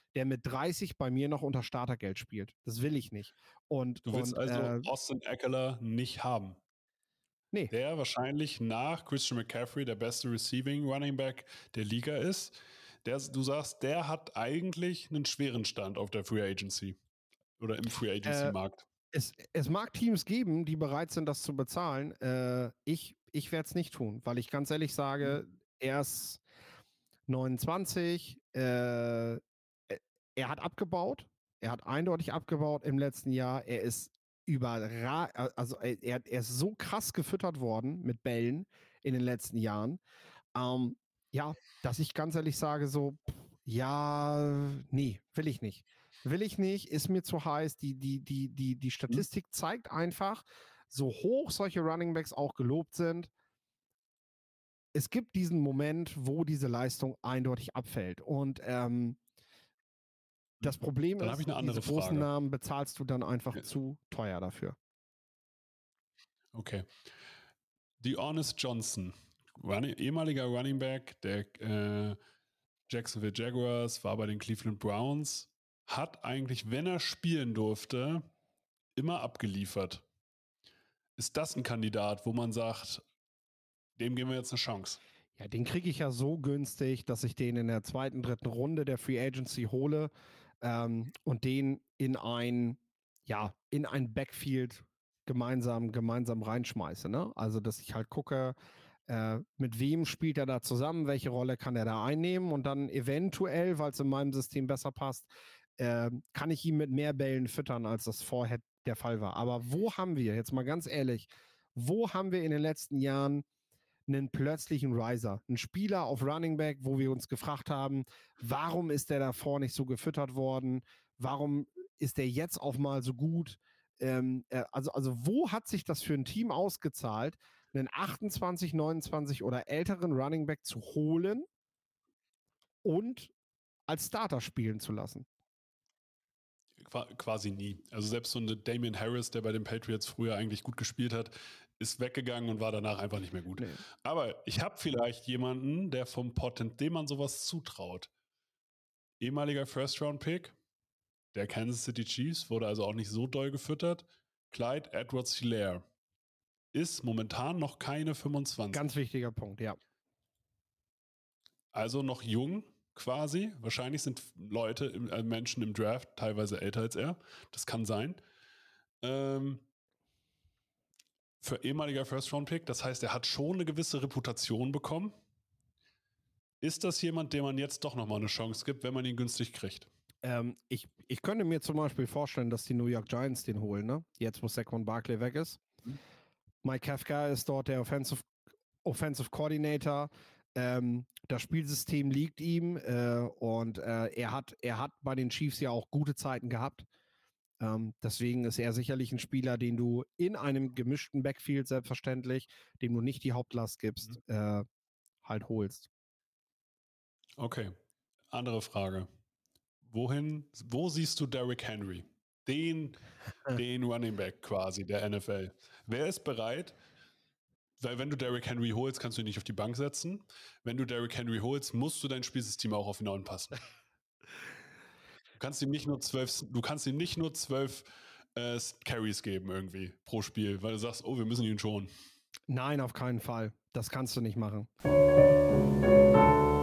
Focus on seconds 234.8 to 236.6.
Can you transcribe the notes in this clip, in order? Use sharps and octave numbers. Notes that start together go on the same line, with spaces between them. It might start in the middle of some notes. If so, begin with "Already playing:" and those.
D2 D3 C#5
C#5
D2 D3 D5
C#2 B2
C#2 B2 C#5
D2 D3 A4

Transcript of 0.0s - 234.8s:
der mit 30 bei mir noch unter Startergeld spielt. Das will ich nicht. Und, du willst und, also äh, Austin Eckler nicht haben. Nee. Der wahrscheinlich nach Christian McCaffrey der beste Receiving Running Back der Liga ist. Der, du sagst, der hat eigentlich einen schweren Stand auf der Free Agency oder im Free Agency äh, Markt. Äh, es, es mag Teams geben, die bereit sind, das zu bezahlen. Äh, ich ich werde es nicht tun, weil ich ganz ehrlich sage, mhm. er ist 29, äh, er hat abgebaut, er hat eindeutig abgebaut im letzten Jahr. Er ist überragend, also er, er, ist so krass gefüttert worden mit Bällen in den letzten Jahren. Ähm, ja, dass ich ganz ehrlich sage, so, ja, nee, will ich nicht. Will ich nicht, ist mir zu heiß. Die, die, die, die, die mhm. Statistik zeigt einfach, so hoch solche Runningbacks auch gelobt sind, es gibt diesen Moment, wo diese Leistung eindeutig abfällt. Und ähm, das mhm. Problem dann ist, diese großen Frage. Namen bezahlst du dann einfach ja. zu teuer dafür. Okay. Die Honest Johnson, running, ehemaliger Running Back der äh, Jacksonville Jaguars, war bei den Cleveland Browns, hat eigentlich, wenn er spielen durfte, immer abgeliefert. Ist das ein Kandidat, wo man sagt, dem geben wir jetzt eine Chance? Ja, den kriege ich ja so günstig, dass ich den in der zweiten, dritten Runde der Free Agency hole ähm, und den in ein, ja, in ein Backfield gemeinsam, gemeinsam reinschmeiße. Ne? Also, dass ich halt gucke, äh, mit wem spielt er da zusammen, welche Rolle kann er da einnehmen und dann eventuell, weil es in meinem System besser passt, äh, kann ich ihn mit mehr Bällen füttern, als das vorher der Fall war. Aber wo haben wir, jetzt mal ganz ehrlich, wo haben wir in den letzten Jahren einen plötzlichen Riser, einen Spieler auf Running Back, wo wir uns gefragt haben, warum ist der davor nicht so gefüttert worden? Warum ist der jetzt auf mal so gut? ähm, äh, also, also wo hat sich das für ein Team ausgezahlt, einen 28, 29 oder älteren Running Back zu holen und als Starter spielen zu lassen? Qua quasi nie. Also selbst so eine Damian Harris, der bei den Patriots früher eigentlich gut gespielt hat, ist weggegangen und war danach einfach nicht mehr gut. Nee. Aber ich habe vielleicht jemanden, der vom Potent, dem man sowas zutraut. Ehemaliger First-Round-Pick der Kansas City Chiefs, wurde also auch nicht so doll gefüttert. Clyde Edwards Hilaire ist momentan noch keine 25. Ganz wichtiger Punkt, ja. Also noch jung quasi. Wahrscheinlich sind Leute, äh, Menschen im Draft teilweise älter als er. Das kann sein. Ähm, für ehemaliger First-Round-Pick, das heißt, er hat schon eine gewisse Reputation bekommen. Ist das jemand, dem man jetzt doch nochmal eine Chance gibt, wenn man ihn günstig kriegt? Ähm, ich, ich könnte mir zum Beispiel vorstellen, dass die New York Giants den holen, ne? Jetzt, wo Saquon Barkley weg ist. Mhm. Mike Kafka ist dort der Offensive, Offensive Coordinator. Ähm, das Spielsystem liegt ihm äh, und äh, er, hat, er hat bei den Chiefs ja auch gute Zeiten gehabt. Ähm, deswegen ist er sicherlich ein Spieler, den du in einem gemischten Backfield selbstverständlich, dem du nicht die Hauptlast gibst, mhm. äh, halt holst. Okay. Andere Frage. Wohin, wo siehst du Derrick Henry? Den, den Running Back quasi der NFL. Wer ist bereit? Weil wenn du Derrick Henry holst, kannst du ihn nicht auf die Bank setzen. Wenn du Derrick Henry holst, musst du dein Spielsystem auch auf ihn anpassen. Du kannst ihm nicht nur zwölf, du kannst ihm nicht nur zwölf äh, Carries geben irgendwie pro Spiel, weil du sagst, oh, wir müssen ihn schon. Nein, auf keinen Fall. Das kannst du nicht machen.